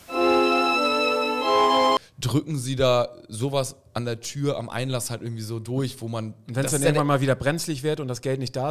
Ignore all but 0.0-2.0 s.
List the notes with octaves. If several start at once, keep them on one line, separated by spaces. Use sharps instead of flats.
C4 F4 G#4 E6
B3 D4 A4
C4 E4 G#4 C6